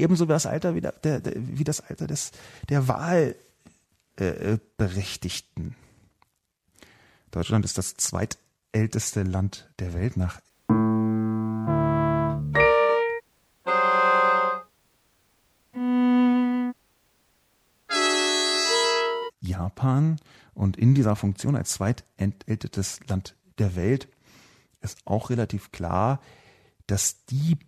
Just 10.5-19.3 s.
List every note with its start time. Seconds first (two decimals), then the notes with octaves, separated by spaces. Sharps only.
10.70 A2
11.67 D2 E4
12.55 A#4 D5 A#6 D7
13.66 F#3 G3 G#4 C5
15.78 B3
17.91 D4 F#4 G#4 E5
18.66 A#4 B5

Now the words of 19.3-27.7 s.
Japan. Und in dieser Funktion als zweitältestes Land der Welt ist auch relativ klar, dass die